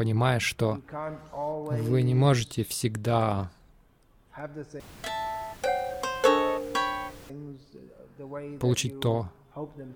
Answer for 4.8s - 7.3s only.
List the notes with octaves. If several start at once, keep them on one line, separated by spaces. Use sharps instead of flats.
E5 A5
C5 C#5 F#5 G5
C5 B5
D4 A4 A#4 C5 C#5 D#5
C#5 G5 B5